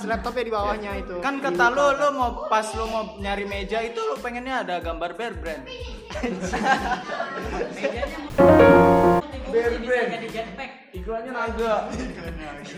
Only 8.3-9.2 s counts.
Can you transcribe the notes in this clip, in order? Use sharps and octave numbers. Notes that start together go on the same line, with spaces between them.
F#2 F3 C#4
D#4
A#4 C#5
F#2 F3
F3